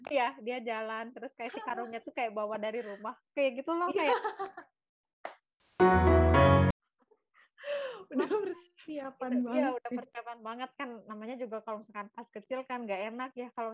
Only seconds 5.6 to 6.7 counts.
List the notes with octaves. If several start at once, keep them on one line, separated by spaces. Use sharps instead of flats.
F#3 F#4
E2
E3 E4
F#2 C#3 C#4